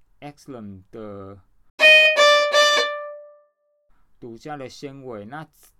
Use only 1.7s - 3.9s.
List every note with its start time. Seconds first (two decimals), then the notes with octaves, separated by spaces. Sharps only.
1.80 D#5
2.17 D5
2.52 D5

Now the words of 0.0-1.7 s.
Xlem 的